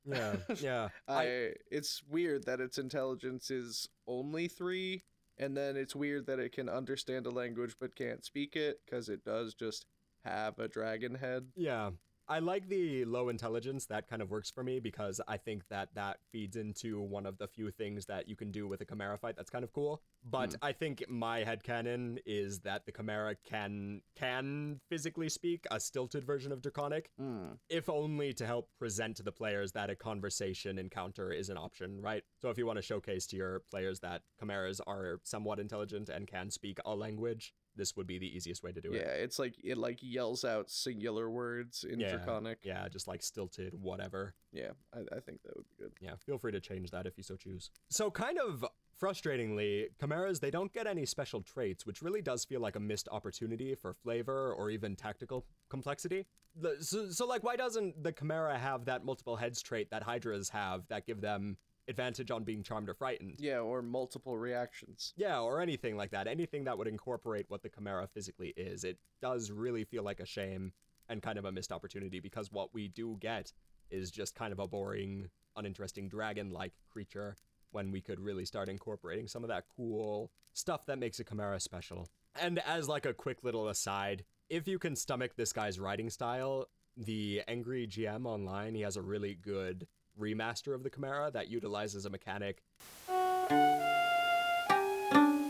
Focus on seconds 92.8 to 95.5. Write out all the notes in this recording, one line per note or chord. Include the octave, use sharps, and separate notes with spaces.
F#4
D3 F#5
F5
G4 G#5 A#5
C#4 D4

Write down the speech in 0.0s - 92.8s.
Yeah, yeah. I, it's weird that its intelligence is only three, and then it's weird that it can understand a language but can't speak it because it does just have a dragon head. Yeah. I like the low intelligence. That kind of works for me because I think that that feeds into one of the few things that you can do with a Chimera fight that's kind of cool. But hmm. I think my head headcanon is that the Chimera can can physically speak a stilted version of Draconic, hmm. if only to help present to the players that a conversation encounter is an option, right? So if you want to showcase to your players that Chimeras are somewhat intelligent and can speak a language, this would be the easiest way to do it. Yeah, it's like it like yells out singular words in Yeah, Draconic. Yeah, just like stilted, whatever. Yeah, I, I think that would be good. Yeah, feel free to change that if you so choose. So, kind of frustratingly, Chimeras, they don't get any special traits, which really does feel like a missed opportunity for flavor or even tactical complexity. The, so, so, like, why doesn't the Chimera have that multiple heads trait that Hydras have that give them advantage on being charmed or frightened? Yeah, or multiple reactions. Yeah, or anything like that. Anything that would incorporate what the Chimera physically is. It does really feel like a shame and kind of a missed opportunity because what we do get is just kind of a boring, uninteresting dragon like creature when we could really start incorporating some of that cool stuff that makes a Chimera special. And as like a quick little aside, if you can stomach this guy's writing style, the Angry GM online, he has a really good remaster of the Chimera that utilizes a mechanic